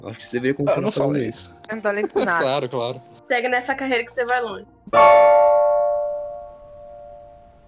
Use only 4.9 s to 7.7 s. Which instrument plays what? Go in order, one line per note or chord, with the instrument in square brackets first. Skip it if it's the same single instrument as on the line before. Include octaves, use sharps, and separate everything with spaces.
[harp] D5 E5 F5 A5 C#6 C#7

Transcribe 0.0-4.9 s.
Eu acho que você deveria continuar não fazendo falei isso. isso. Não tá lento nada. Claro, claro. Segue nessa carreira que você vai longe.